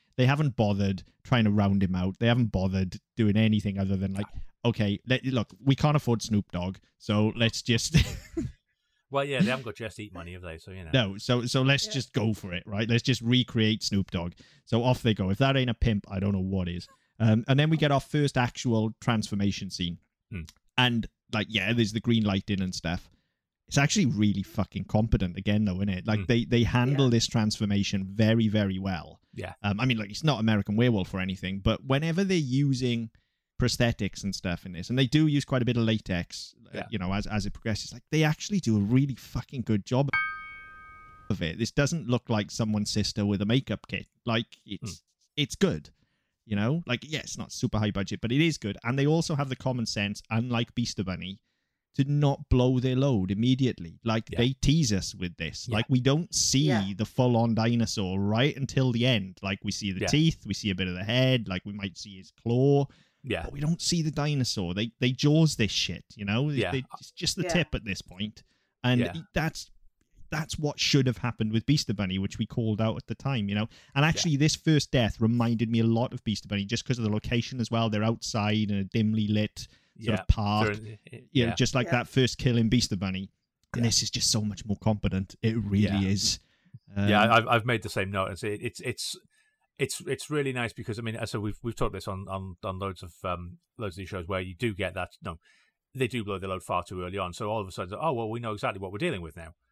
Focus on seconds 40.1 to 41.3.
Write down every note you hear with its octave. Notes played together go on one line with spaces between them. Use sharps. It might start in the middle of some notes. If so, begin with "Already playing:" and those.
D#6 G6 C#7